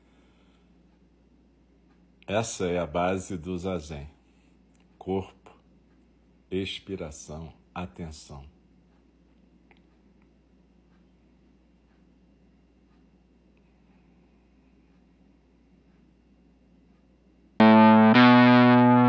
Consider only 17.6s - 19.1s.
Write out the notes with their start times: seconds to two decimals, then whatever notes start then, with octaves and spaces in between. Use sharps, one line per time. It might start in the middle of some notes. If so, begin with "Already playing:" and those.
Already playing: A2
18.15 B2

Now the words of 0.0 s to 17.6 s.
Essa é a base do zazen. Corpo, expiração, atenção.